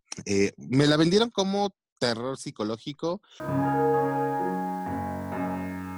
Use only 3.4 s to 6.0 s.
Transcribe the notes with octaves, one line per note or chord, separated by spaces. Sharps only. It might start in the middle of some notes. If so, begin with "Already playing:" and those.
Already playing: C#2 D#4
C#3
G#4
A#4
C#4 G#4
A#4
G#4
F#3
F#1
F#2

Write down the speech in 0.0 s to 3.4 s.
Eh, me la vendieron como terror psicológico.